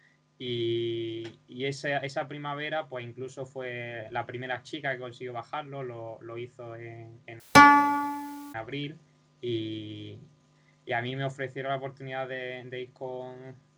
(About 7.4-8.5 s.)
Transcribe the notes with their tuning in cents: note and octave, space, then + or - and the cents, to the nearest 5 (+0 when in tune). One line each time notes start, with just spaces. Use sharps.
D4 -35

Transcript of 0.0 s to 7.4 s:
Y, esa, primavera, pues incluso fue la primera chica que consiguió bajarlo, lo, hizo en,